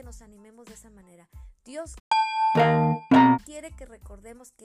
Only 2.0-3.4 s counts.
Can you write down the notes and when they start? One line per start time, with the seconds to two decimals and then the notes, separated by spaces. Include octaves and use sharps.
2.11 A5
2.55 D#2 A#4 F5
3.11 B2 C4 E5 A#5